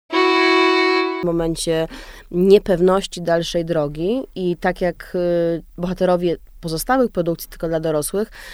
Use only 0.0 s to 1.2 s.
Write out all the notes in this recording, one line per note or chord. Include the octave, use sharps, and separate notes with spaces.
E4 F#4